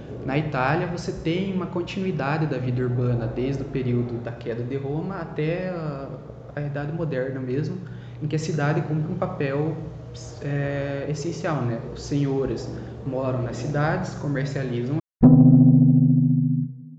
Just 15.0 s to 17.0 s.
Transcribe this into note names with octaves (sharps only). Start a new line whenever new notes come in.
C3 D#3 B3 C4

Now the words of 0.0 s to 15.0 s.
Na Itália, você tem uma continuidade da vida urbana, desde o período da queda de Roma até a, a Idade Moderna mesmo, em que a cidade cumpre um papel é, essencial. Né? Os senhores moram nas cidades, comercializam